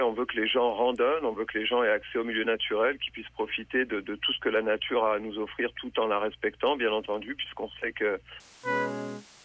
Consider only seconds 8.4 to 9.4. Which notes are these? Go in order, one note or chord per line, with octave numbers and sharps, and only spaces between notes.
B2 G#3 C#4 B4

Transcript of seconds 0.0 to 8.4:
On veut que les gens randonnent, on veut que les gens aient accès au milieu naturel, qu'ils puissent profiter de, de tout ce que la nature a à nous offrir, tout en la respectant, bien entendu, puisqu'on sait que